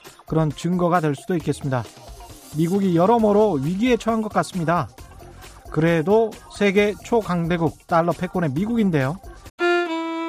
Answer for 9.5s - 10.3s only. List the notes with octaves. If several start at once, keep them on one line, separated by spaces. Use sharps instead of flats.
F4
E4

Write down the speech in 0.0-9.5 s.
그런 증거가 될 수도 있겠습니다. 미국이 여러모로 위기에 처한 것 같습니다. 그래도 세계 초강대국 달러 패권의 미국인데요.